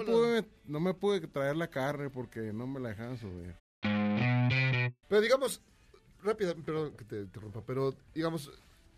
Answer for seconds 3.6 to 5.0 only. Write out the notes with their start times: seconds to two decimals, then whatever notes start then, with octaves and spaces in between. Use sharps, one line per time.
3.84 G#2
4.17 B2
4.51 C3
4.73 B2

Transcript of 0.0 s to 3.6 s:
pude, no me pude traer la carne porque no me la dejaban subir.